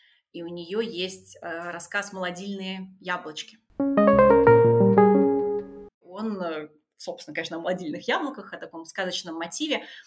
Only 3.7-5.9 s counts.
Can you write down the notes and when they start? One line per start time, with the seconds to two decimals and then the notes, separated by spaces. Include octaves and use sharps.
3.80 C#4
3.97 G#3 D#5
4.07 C#5
4.13 C2
4.19 C5
4.30 C#4 A#4
4.47 A#2 A#4
4.64 A#2
4.80 G3
4.97 G3 G#4
5.14 C#4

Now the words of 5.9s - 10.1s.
Он, э, собственно, конечно, о молодильных яблоках, о таком сказочном мотиве,